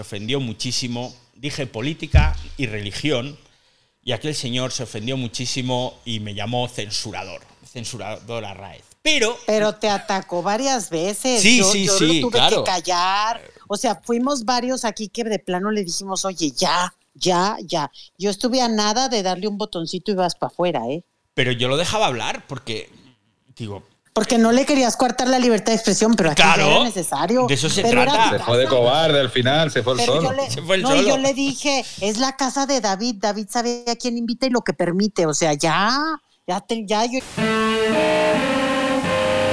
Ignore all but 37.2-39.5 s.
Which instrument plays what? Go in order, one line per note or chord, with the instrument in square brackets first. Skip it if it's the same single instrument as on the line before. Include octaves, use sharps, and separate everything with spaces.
[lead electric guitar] A3
D#4 A4
C4 C#4
G2 C5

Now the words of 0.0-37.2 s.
ofendió muchísimo. Dije política y religión. Y aquel señor se ofendió muchísimo y me llamó censurador. Censurador a Raez. Pero Pero te atacó varias veces. Sí, yo, sí, yo sí, lo tuve claro. que callar. O sea, fuimos varios aquí que de plano le dijimos, oye, ya, ya, ya. Yo estuve a nada de darle un botoncito y vas para afuera, ¿eh? pero yo lo dejaba hablar porque digo, Porque no le querías coartar la libertad de expresión, pero aquí Claro, era necesario. de eso se Pero trata. Se fue de cobarde al final, se fue el Pero solo. yo le, Se fue el no, solo. yo le dije, es la casa de David, David sabe a quién invita y lo que permite, o sea, ya, Ya, te- ya yo